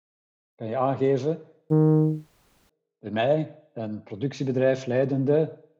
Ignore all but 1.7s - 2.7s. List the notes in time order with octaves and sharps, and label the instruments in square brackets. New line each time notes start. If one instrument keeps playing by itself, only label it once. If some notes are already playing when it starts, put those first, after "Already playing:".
Already playing: [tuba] D#3